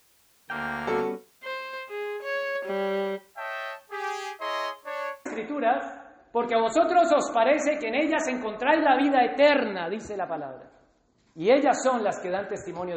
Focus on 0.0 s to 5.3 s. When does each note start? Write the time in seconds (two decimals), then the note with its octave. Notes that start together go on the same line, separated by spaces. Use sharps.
0.50 D2 A#3 G5 F6
0.87 G3 B3 C#4 F#4 A4
1.43 C5
1.89 G#4
2.23 C#5
2.65 G3
3.37 C#5 D#5 E5 G5 A5
3.91 G4 G#4
4.39 E4 G#4 C#5 D#5 A#5 C6
4.85 D4 C#5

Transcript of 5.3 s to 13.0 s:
escrituras, porque a vosotros os parece que en ellas encontráis la vida eterna, dice la palabra. Y ellas son las que dan testimonio